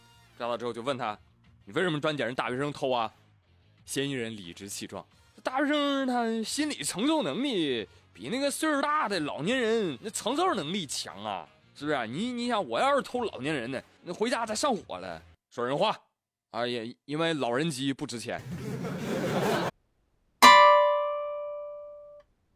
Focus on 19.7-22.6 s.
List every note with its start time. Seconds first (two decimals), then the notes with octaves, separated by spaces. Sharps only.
20.42 D5 B5 C6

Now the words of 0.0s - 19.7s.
抓到之后就问他，你为什么专捡人大学生偷啊？嫌疑人理直气壮，大学生他心理承受能力。比那个岁数大的老年人那承受能力强啊，是不是？你你想，我要是偷老年人的，那回家再上火了。说人话，哎呀，因为老人机不值钱。